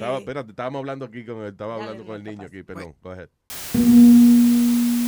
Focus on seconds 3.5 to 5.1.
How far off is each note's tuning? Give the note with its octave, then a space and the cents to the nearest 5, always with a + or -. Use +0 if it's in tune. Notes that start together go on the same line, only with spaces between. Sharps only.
A#3 +45